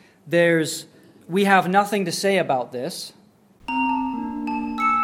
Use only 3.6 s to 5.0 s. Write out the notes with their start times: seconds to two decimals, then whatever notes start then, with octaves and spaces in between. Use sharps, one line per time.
3.68 C4 A#5
3.89 A5
4.13 A#3 D4
4.47 A5
4.78 G#5 D6 E6 C#7 E7